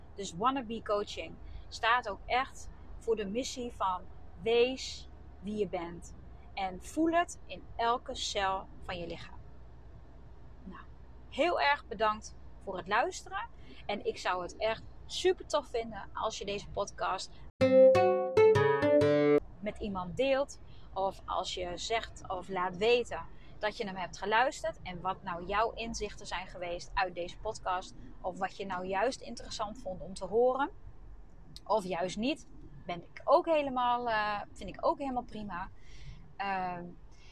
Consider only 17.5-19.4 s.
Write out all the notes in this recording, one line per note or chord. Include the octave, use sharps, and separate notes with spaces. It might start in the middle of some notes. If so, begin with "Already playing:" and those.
C4
F#4
A4
C#3
D4
D3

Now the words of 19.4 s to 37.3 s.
met iemand deelt. Of als je zegt of laat weten dat je hem hebt geluisterd. En wat nou jouw inzichten zijn geweest uit deze podcast. Of wat je nou juist interessant vond om te horen. Of juist niet. Ben ik ook helemaal, uh, vind ik ook helemaal prima. Uh,